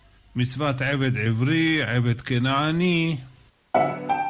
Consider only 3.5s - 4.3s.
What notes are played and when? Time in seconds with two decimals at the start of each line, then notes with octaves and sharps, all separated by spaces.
3.74 D3 F#3 B3 E5 F#5
4.09 G5 A5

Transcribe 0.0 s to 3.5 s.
מצוות עבד עברי, עבד כנעני,